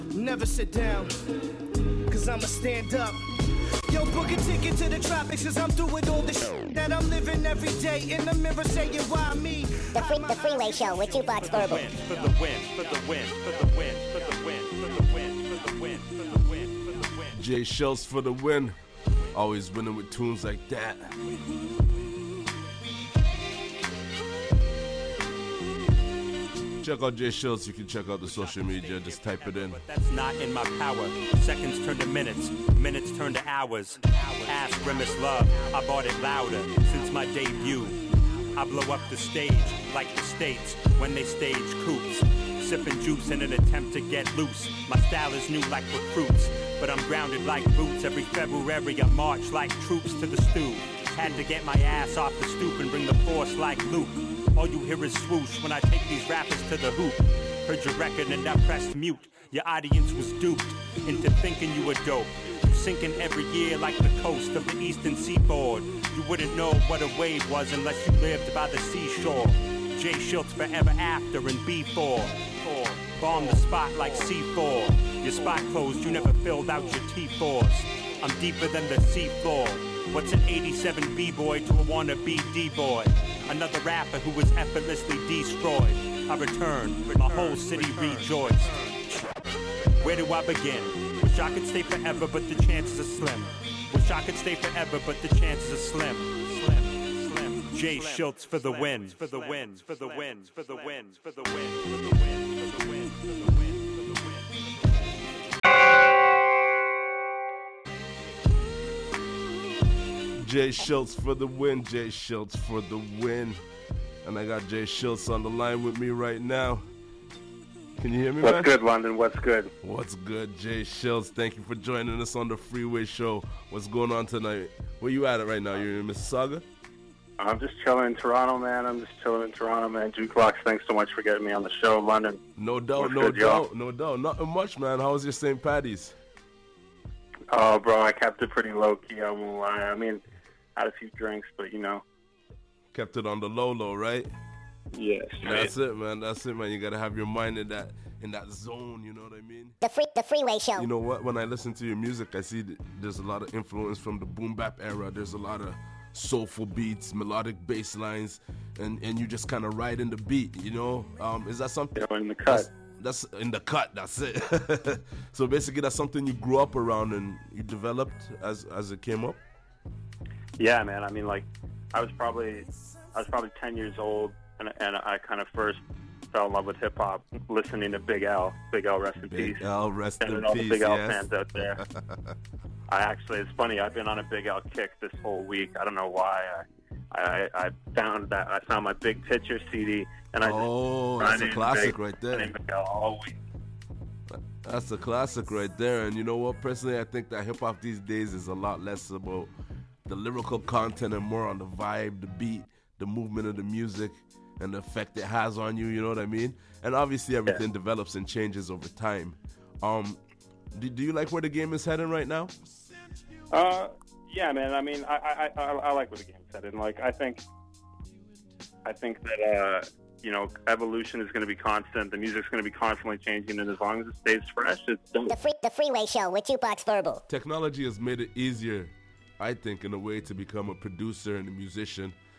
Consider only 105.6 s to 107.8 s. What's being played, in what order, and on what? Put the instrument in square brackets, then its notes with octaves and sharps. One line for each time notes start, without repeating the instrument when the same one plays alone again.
[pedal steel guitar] G4 C5 C#5 F#5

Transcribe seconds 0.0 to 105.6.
Never sit down, cause I'ma stand up. Yo, book a ticket to the tropics, cause I'm through with all the shit that I'm living every day. In the mirror saying, why me? The, free, the Freeway Show with Jukebox Verbal. For the win, for the win, for the win, for the win, for the win, for the win, for the win, for the win. J-Shiltz for the win. Always winning with tunes like that. Check out J-Shiltz. You can check out the social media. Just type it in. But That's not in my power. Seconds turn to minutes, minutes turn to hours. Ask Grimace Love, I bought it louder since my debut. I blow up the stage like the States when they stage coops. Sipping juice in an attempt to get loose. My style is new like recruits, but I'm grounded like boots. Every February I march like troops to the stew. Had to get my ass off the stoop and bring the force like Luke. All you hear is swoosh when I take these rappers to the hoop. Heard your record and I pressed mute. Your audience was duped into thinking you were dope. sinking every year like the coast of the eastern seaboard. You wouldn't know what a wave was unless you lived by the seashore. J-Shiltz forever after and before. Bomb the spot like C4. Your spot closed, you never filled out your T4s. I'm deeper than the seafloor. What's an 87 B-boy to a wannabe D-boy? Another rapper who was effortlessly destroyed. I return, with my whole city rejoiced. Where do I begin? Wish I could stay forever, but the chances are slim. Wish I could stay forever, but the chances are slim. Slim, slim. J-Shiltz for the win, for the win, for the win, for the win, for the win, for the win, for the win,